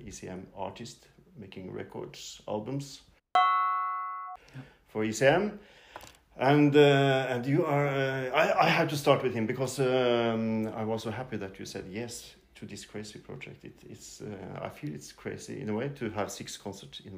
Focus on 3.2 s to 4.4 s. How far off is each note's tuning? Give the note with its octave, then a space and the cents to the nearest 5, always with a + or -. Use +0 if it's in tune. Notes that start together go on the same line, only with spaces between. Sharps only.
F#5 -15 C#6 +0 E6 -10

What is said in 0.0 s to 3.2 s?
ECM artist making records, albums